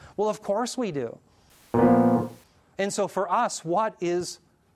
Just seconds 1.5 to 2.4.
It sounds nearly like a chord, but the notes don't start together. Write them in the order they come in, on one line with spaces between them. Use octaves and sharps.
A#2 B3 F3